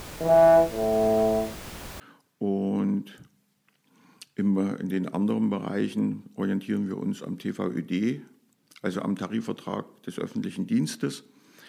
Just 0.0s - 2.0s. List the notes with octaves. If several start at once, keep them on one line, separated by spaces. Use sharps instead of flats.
E3
A2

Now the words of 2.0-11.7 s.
Und in den anderen Bereichen orientieren wir uns am TVÖD, also am Tarifvertrag des öffentlichen Dienstes,